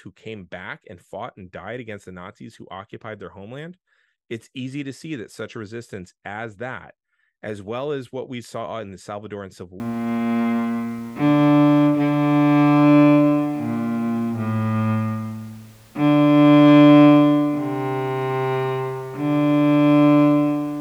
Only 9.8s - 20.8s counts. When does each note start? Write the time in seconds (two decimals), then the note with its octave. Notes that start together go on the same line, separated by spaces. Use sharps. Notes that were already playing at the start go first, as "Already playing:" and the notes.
Already playing: A#2
11.17 D3
11.97 D3
13.57 A#2
14.37 A2
15.97 D3
17.56 C3
19.16 D3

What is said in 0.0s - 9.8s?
who came back and fought and died against the Nazis who occupied their homeland, it's easy to see that such a resistance as that, as well as what we saw in the Salvadoran Civil